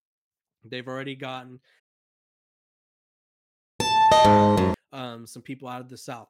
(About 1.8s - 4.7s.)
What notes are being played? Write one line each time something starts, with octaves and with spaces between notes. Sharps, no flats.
A5
D#5
G#2
F#2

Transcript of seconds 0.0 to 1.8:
they've already gotten